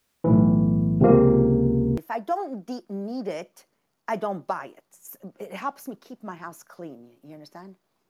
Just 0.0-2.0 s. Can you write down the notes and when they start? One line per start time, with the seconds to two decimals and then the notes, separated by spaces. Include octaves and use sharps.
0.24 B1 A2 E3
1.00 C#2 C3 F3 A#3